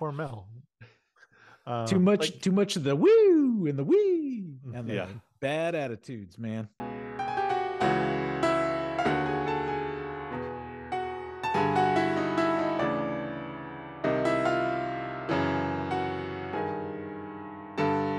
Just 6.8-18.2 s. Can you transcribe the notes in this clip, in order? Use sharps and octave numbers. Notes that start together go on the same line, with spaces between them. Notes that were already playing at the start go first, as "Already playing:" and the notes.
Already playing: C#2 B2 G#4 G#5
G5
G#5
G4 G5
F#4 F#5
C#2 C#3 E3 F#4 F#5
E4 E5
F5
D#2 D3 F#4 F#5
G#4 G#5
A4 A5
G#4 G#5
E2 B2
F#4 F#5
A5
G2 D3 G#4 G#5
F#4 F#5
E4 E5
D#4 D#5
E4 E5
D#4 D#5
D2 C#3 E3 D4 D5
C2 C3 D#3 D#4 D#5
E4 E5
F4 F5
F#2 C#3 E3
F#4 F#5
G2 D#3 G#4 G#5
G2 D3 A4 A5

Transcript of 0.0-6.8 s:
poor Mel? Uh, too much like- too much of the woo and the wee and the Yeah. bad attitudes, man.